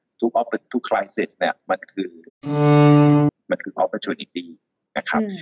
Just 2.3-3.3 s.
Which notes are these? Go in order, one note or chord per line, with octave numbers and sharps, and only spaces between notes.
D3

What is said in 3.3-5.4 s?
มันคือ opportunity นะครับ